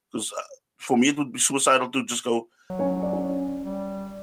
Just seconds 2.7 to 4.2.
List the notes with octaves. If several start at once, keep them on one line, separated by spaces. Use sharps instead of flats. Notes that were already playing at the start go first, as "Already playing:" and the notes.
Already playing: F#3
C#4 C#5
D5
C#4 C#5
G3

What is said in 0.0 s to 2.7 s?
Because uh, for me, it would be suicidal to just go,